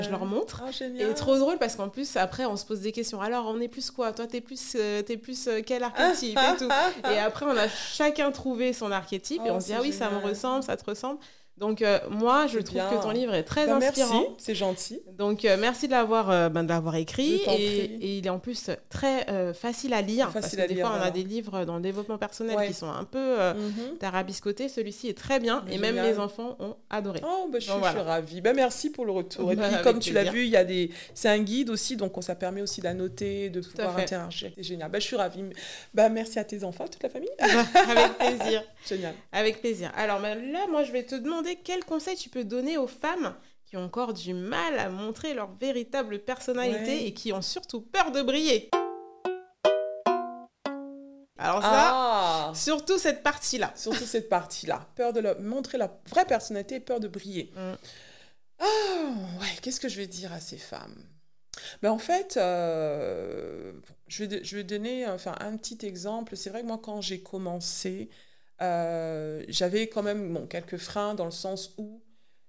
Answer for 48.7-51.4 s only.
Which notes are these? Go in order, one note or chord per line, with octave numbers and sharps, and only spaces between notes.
F4 G4 A4
F#4
G4 B4 D#5
B3 F4 F#4
C#4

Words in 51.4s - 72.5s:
Alors ça, ah. surtout cette partie-là. Surtout cette partie-là. Peur de montrer la vraie personnalité et peur de briller. Mm. Ah, ouais, qu'est-ce que je vais dire à ces femmes? Ben en fait, euh, je, vais, je vais donner enfin, un petit exemple. C'est vrai que moi, quand j'ai commencé, euh, j'avais quand même bon, quelques freins dans le sens où